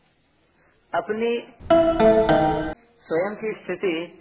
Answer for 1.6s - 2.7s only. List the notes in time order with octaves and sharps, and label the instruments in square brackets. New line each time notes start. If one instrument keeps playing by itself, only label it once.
[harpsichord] E4
A3
D#3